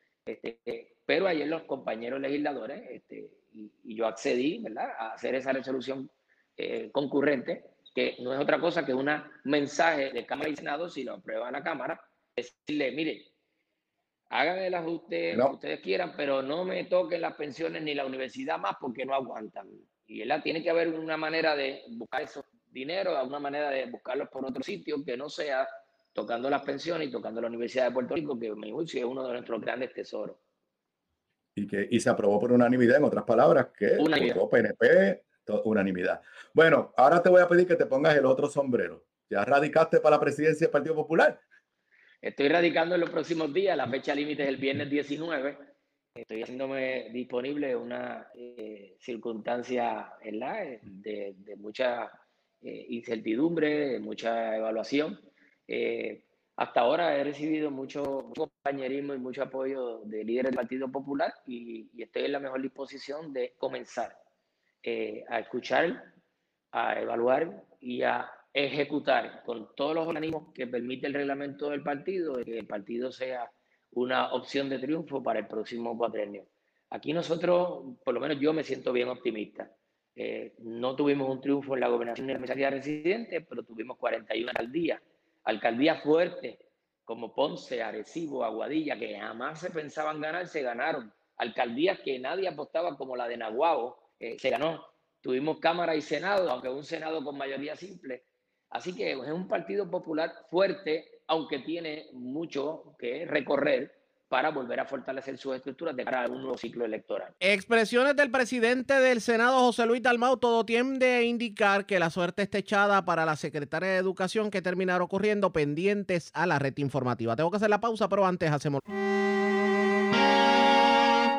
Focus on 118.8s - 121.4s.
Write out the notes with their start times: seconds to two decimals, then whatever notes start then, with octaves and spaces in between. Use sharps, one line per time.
118.90 G#3 G4
120.13 A#3 C#4 A#5